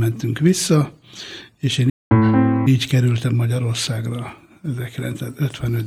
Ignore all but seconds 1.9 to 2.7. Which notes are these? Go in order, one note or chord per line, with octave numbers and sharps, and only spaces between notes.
A2
C4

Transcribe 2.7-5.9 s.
így kerültem Magyarországra 1955.